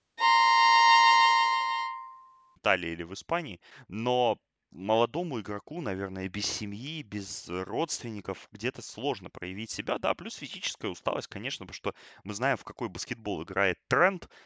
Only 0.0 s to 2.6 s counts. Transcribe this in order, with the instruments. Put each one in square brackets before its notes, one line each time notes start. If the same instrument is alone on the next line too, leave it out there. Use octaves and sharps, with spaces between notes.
[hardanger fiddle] A#5 C6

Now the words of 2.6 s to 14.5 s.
Италии или в Испании, но молодому игроку, наверное, без семьи, без родственников где-то сложно проявить себя. Да, плюс физическая усталость, конечно, потому что мы знаем, в какой баскетбол играет тренд,